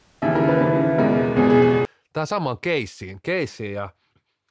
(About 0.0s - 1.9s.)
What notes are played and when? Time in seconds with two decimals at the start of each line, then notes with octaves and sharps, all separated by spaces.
0.22 D#2 C#3 E3 E5
0.35 A#4
0.48 B4
0.61 D#2 C#3 E3 B4
0.98 E2 B2 G#3 A#4
1.36 E2 B2 G#3 G#4
1.50 G#4
1.62 G#4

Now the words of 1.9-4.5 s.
tähän samaan keissiin, keissiin ja